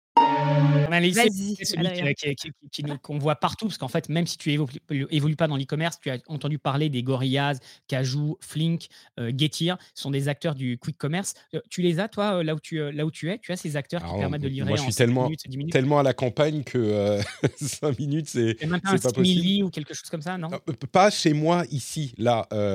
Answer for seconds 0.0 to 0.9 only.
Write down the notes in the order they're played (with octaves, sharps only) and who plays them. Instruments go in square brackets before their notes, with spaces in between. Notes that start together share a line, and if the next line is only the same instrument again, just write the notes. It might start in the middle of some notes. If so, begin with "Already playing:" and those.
[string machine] D3 C#4 D4 [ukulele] A#5